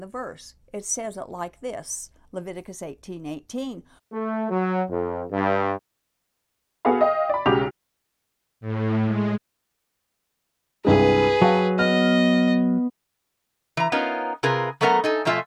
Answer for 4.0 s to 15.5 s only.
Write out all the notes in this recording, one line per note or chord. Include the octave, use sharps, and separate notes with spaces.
A3
F#3
F2
G2
B3 F#4 G#4 A4 F5 B5
D#5 F5 G5
D5 B5
B1 C#3 G#3 F#4 G4 F7
A2
G#3
C2 G2 G#3 G#4 B4
F#3 F5 G5 A5
B3 D#5 F6
E3 A#5
B3 C#4 D#4 F4 A#4
C3 F4 G#4 A#4 B4
F#3 A3 B3 A#4 E5 F#5
D#4 A4 G#5
B2 F3 A3 F4 E5 G#5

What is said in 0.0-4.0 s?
the verse. It says it like this Leviticus 18 18.